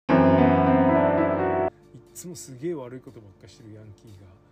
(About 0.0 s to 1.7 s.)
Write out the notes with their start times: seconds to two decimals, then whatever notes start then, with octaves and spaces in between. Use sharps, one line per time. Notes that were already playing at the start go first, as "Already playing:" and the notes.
0.09 F#2 E3 C4
0.38 B3
0.67 C4
0.89 E4
0.95 D4
1.18 E4
1.39 F#4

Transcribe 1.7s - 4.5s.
いっつもすげえ悪いことばっかしてるヤンキーが